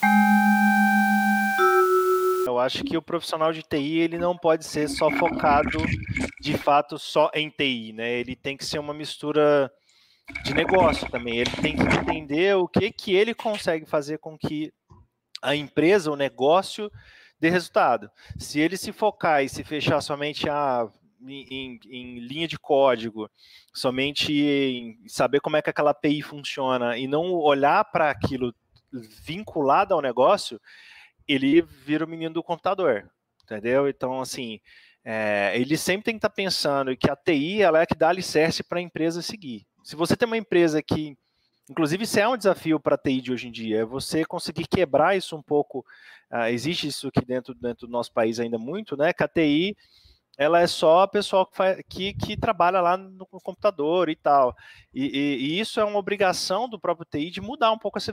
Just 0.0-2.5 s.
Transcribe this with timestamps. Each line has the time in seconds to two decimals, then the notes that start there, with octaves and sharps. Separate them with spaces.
0.03 G#3 G5
1.58 F#4 E6